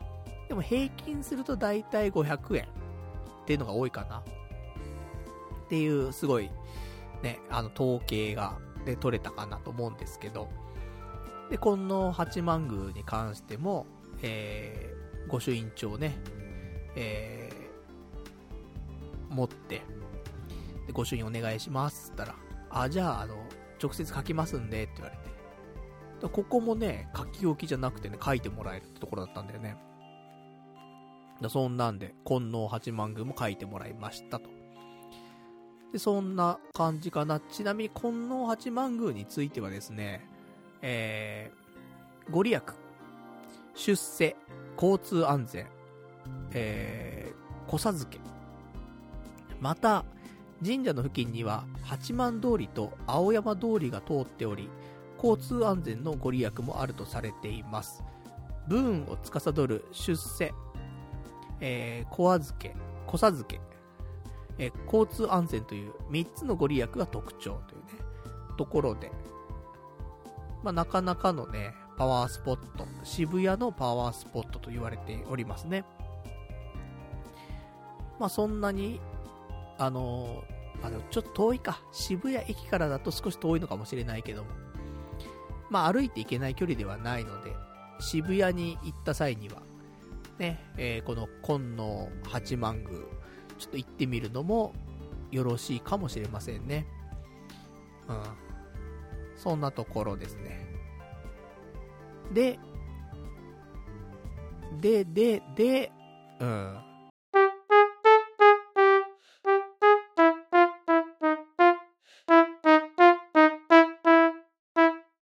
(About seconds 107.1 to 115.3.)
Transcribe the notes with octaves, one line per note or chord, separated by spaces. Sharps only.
G4
G#4
A4
G#4
G4
G4
G#4
E4
F4
E4
D#4
F4
E4
D#4
F4
D#4
E4
E4
E4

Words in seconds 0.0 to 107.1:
でも平均すると大体500円っ ていうのが多いかな。っていう、すごい、ね、あの、統計が、で、取れたかなと思うんですけど。で、この八幡宮に関しても、えー、御朱印帳ね、えー、持って、で、御朱印お願いしますって言ったら、あ、じゃあ、あの、直接書きますんで、って言われて。ここもね、書き置きじゃなくてね、書いてもらえるってところだったんだよね。だそんなんで、金能八幡宮も書いてもらいましたと。で、そんな感じかな。ちなみに、金能八幡宮についてはですね、えー、ご利益、出世、交通安全、えー、小授け。また、神社の付近には八幡通りと青山通りが通っており、交通安全のご利益もあるとされています。ブーンを司る出世、えー、小預け、小授け、えー、交通安全という3つのご利益が特徴というね、ところで、まあ、なかなかのね、パワースポット、渋谷のパワースポットと言われておりますね。まあ、そんなに、あのー、あの、ちょっと遠いか。渋谷駅からだと少し遠いのかもしれないけども。まあ、歩いていけない距離ではないので、渋谷に行った際には、ね、えー、この金の八幡宮、ちょっと行ってみるのもよろしいかもしれませんね。うん。そんなところですね。で、で、で、で、うん。